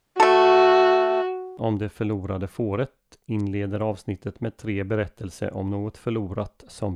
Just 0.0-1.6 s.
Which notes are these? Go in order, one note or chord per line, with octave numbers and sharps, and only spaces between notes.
A3 F#4 A4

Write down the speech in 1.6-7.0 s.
om det förlorade fåret inleder avsnittet med tre berättelser om något förlorat som